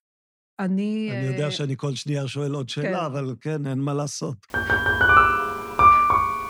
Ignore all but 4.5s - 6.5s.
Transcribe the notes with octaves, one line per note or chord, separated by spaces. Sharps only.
G6
G6
G6
F#6
D6
E6
D6
C#6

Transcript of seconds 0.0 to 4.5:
אני... אני יודע אה, שאני כל שנייה שואל עוד כן. שאלה, אבל כן, אין מה לעשות.